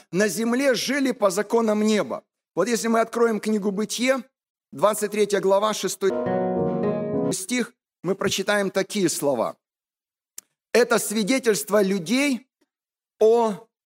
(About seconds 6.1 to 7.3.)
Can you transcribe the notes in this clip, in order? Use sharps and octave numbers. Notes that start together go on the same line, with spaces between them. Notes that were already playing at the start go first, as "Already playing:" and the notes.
Already playing: B3 F4 A#4 D#5
F#3
D#3 A#3 F4
G#3
C#3 F3 B3 F4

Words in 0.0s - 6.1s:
на земле жили по законам неба. Вот если мы откроем книгу «Бытие», 23 глава, 6